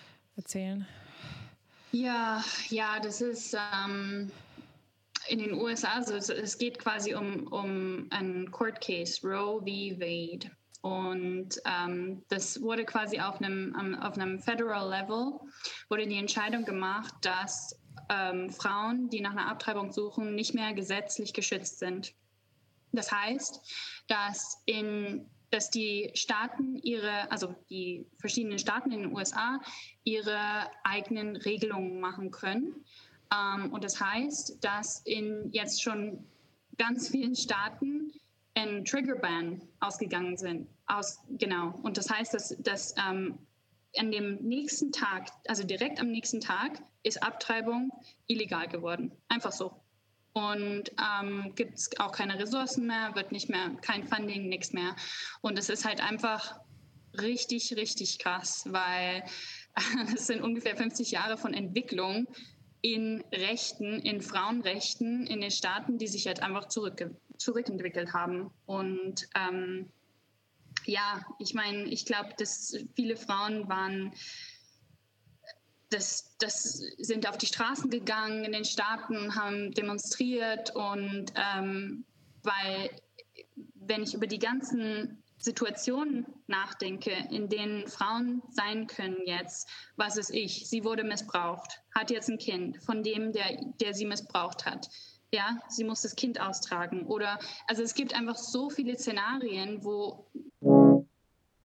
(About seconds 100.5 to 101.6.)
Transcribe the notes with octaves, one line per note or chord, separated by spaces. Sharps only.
C#3 E3 G#3 C#4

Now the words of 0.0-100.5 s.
erzählen. Ja, ja, das ist ähm, in den USA, also es geht quasi um, um einen Court Case, Roe v. Wade. Und ähm, das wurde quasi auf einem, auf einem Federal Level, wurde die Entscheidung gemacht, dass ähm, Frauen, die nach einer Abtreibung suchen, nicht mehr gesetzlich geschützt sind. Das heißt, dass in dass die Staaten ihre, also die verschiedenen Staaten in den USA ihre eigenen Regelungen machen können. Ähm, und das heißt, dass in jetzt schon ganz vielen Staaten ein Trigger-Ban ausgegangen sind. Aus, genau. Und das heißt, dass, dass ähm, an dem nächsten Tag, also direkt am nächsten Tag, ist Abtreibung illegal geworden. Einfach so und ähm, gibt es auch keine Ressourcen mehr, wird nicht mehr, kein Funding, nichts mehr. Und es ist halt einfach richtig, richtig krass, weil es sind ungefähr 50 Jahre von Entwicklung in Rechten, in Frauenrechten in den Staaten, die sich jetzt einfach zurück, zurückentwickelt haben. Und ähm, ja, ich meine, ich glaube, dass viele Frauen waren das, das sind auf die Straßen gegangen in den Staaten, haben demonstriert und ähm, weil wenn ich über die ganzen Situationen nachdenke, in denen Frauen sein können jetzt, was ist ich? Sie wurde missbraucht, hat jetzt ein Kind von dem, der, der sie missbraucht hat. Ja, sie muss das Kind austragen. Oder, also es gibt einfach so viele Szenarien, wo